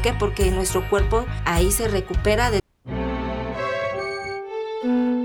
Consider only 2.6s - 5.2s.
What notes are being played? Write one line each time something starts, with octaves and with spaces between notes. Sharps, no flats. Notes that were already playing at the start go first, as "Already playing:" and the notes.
B1 C3 A3
C5 C#5 E5
G4 C#7
A4
B3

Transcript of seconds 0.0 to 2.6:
qué? Porque nuestro cuerpo ahí se recupera de